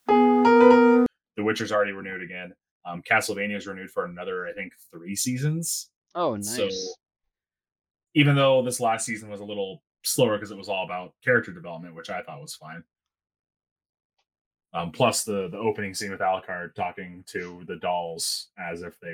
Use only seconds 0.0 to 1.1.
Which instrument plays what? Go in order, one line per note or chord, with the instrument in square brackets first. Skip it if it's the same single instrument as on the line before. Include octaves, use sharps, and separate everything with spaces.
[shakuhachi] B3 [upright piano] G#4
[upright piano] A#4
B4
A#4